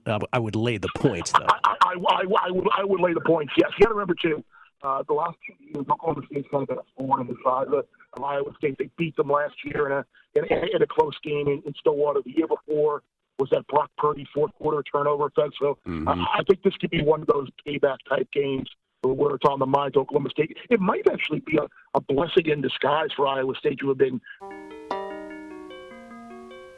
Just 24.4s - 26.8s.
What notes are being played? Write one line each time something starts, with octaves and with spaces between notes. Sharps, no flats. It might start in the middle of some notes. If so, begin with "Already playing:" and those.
Already playing: G3
D#4
A4
G3 D#5
D#4
D#4
F#4
C5
A#3
A#3
F#4
C5